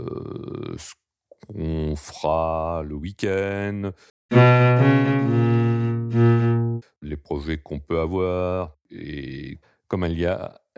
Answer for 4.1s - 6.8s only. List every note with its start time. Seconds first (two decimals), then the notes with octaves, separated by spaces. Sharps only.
4.32 B2
4.77 C#3
5.22 A#2
6.13 A#2